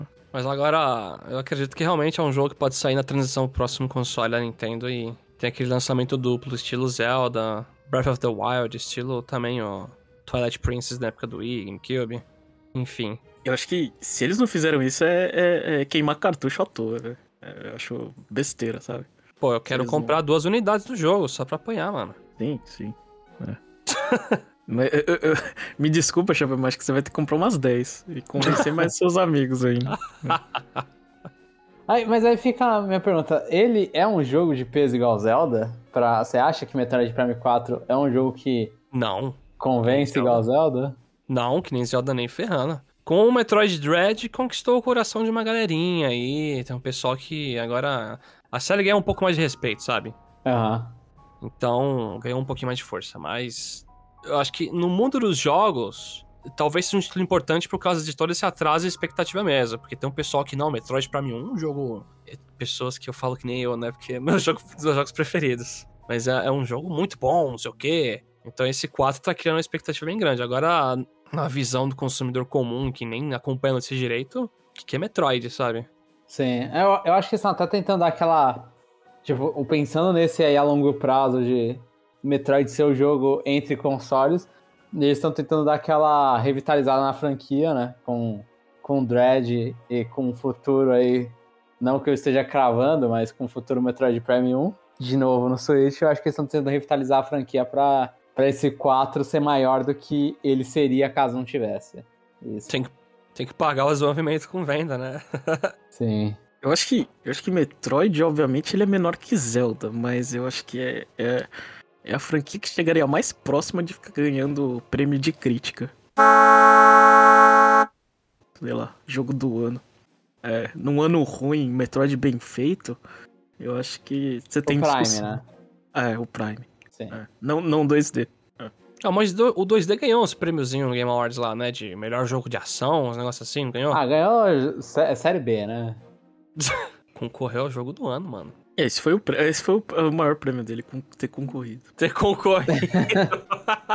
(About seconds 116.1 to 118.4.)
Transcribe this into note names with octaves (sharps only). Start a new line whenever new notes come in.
A3 C#4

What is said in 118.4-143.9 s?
Sei lá, jogo do ano. É, num ano ruim, Metroid bem feito, eu acho que você tem o Prime, discussão. né? É, o Prime. Sim. É. Não, não 2D. Ah, mas do- o 2D ganhou uns prêmiozinhos no Game Awards lá, né? De melhor jogo de ação, uns negócios assim, não ganhou? Ah, ganhou sé- série B, né? Concorreu ao jogo do ano, mano. Esse foi o, esse foi o, o maior prêmio dele, com, ter concorrido. Ter concorrido.